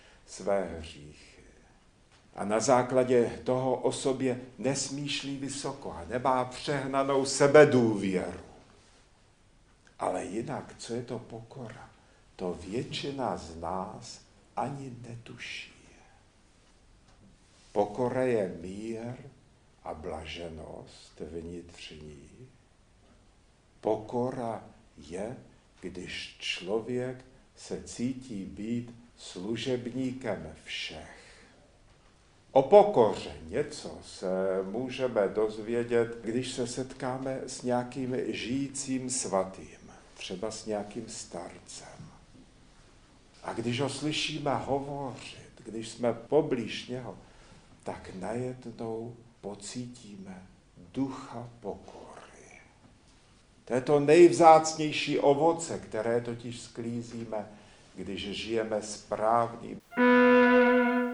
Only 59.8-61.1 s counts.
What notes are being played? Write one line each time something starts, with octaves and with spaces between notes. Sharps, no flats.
B3 F5